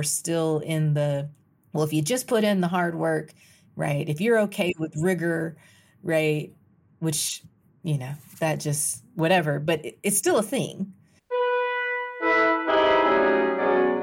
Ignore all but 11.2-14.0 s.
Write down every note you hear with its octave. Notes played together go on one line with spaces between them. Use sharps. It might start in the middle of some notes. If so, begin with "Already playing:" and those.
B4
E4 A4 B4
C4 D#4 E4 G4 G#4 B4
A2 F#3 G3 C#4 D#4 G#4
B2 F#3 G#3 C#4 C#5 D5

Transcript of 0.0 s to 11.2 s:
still in the, well, if you just put in the hard work, right? If you're okay with rigor, right? Which, you know, that just whatever, but it, it's still a thing.